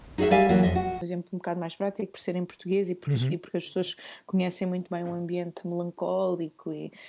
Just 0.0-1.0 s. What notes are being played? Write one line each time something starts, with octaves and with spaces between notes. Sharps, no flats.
D#4 F#4 G#4 D#5 E5
G3 G4 D5 E5 F5 G#5
E3 F#3 A#3 E4 F#4
F2 D#5 E5
F#4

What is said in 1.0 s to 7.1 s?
exemplo um bocado mais prático, por ser em português e porque, uhum. e porque as pessoas conhecem muito bem um ambiente melancólico e,